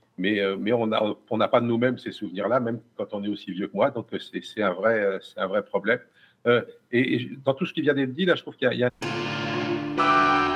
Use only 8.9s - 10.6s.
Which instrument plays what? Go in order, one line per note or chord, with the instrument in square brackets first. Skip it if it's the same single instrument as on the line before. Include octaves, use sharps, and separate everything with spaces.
[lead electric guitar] A2 F4 [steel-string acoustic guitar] D3
[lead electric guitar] F#4 E5 [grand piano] B4 D6 E6 [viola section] G5